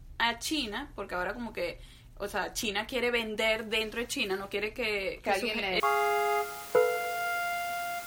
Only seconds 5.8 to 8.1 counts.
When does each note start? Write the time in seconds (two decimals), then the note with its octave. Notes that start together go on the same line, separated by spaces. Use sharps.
5.83 G#4 F5 C#6
6.75 A4 B4 F5